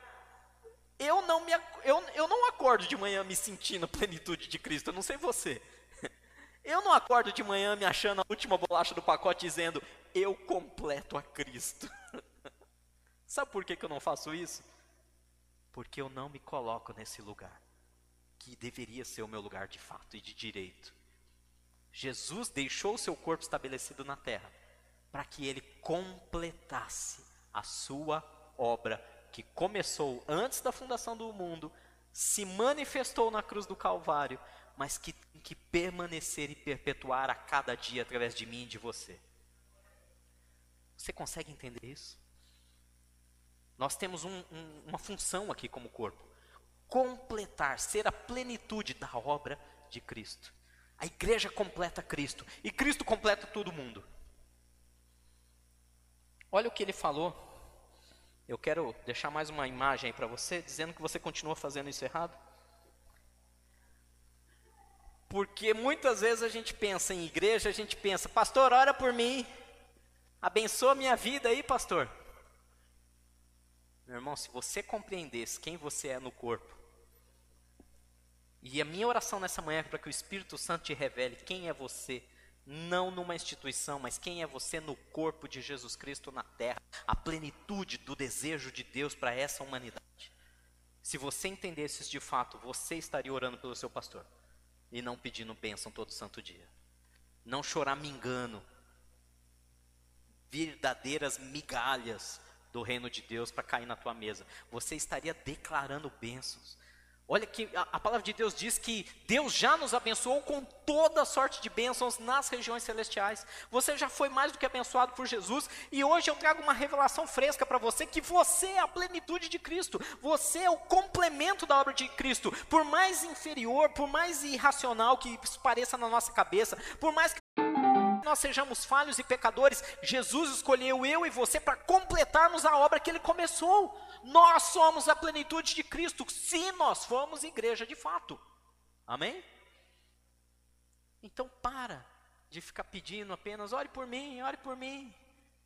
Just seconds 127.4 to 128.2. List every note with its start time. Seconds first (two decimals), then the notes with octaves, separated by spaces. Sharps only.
127.58 D#4 A4 A5
127.75 C4 G#5
127.83 G4 G5
127.95 G#3 G4 G5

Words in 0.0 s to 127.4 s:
Eu não, me, eu, eu não acordo de manhã me sentindo plenitude de Cristo, eu não sei você. Eu não acordo de manhã me achando a última bolacha do pacote dizendo, eu completo a Cristo. Sabe por que, que eu não faço isso? Porque eu não me coloco nesse lugar, que deveria ser o meu lugar de fato e de direito. Jesus deixou o seu corpo estabelecido na terra para que ele completasse a sua obra que começou antes da fundação do mundo, se manifestou na cruz do Calvário, mas que tem que permanecer e perpetuar a cada dia através de mim e de você. Você consegue entender isso? Nós temos um, um, uma função aqui como corpo: completar, ser a plenitude da obra de Cristo. A igreja completa Cristo e Cristo completa todo mundo. Olha o que ele falou eu quero deixar mais uma imagem aí para você, dizendo que você continua fazendo isso errado. Porque muitas vezes a gente pensa em igreja, a gente pensa, pastor, ora por mim, abençoa minha vida aí, pastor. Meu irmão, se você compreendesse quem você é no corpo, e a minha oração nessa manhã é para que o Espírito Santo te revele quem é você, não numa instituição, mas quem é você no corpo de Jesus Cristo na terra, a plenitude do desejo de Deus para essa humanidade. Se você entendesse isso de fato, você estaria orando pelo seu pastor e não pedindo bênção todo santo dia. Não chorar me engano, verdadeiras migalhas do reino de Deus para cair na tua mesa. Você estaria declarando bênçãos. Olha que a, a, palavra de Deus diz que Deus já nos abençoou com toda sorte de bênçãos nas regiões celestiais. Você já foi mais do que abençoado por Jesus e hoje eu trago uma revelação fresca para você que você é a plenitude de Cristo. Você é o complemento da obra de Cristo. Por mais inferior, por mais irracional que isso pareça na nossa cabeça, por mais que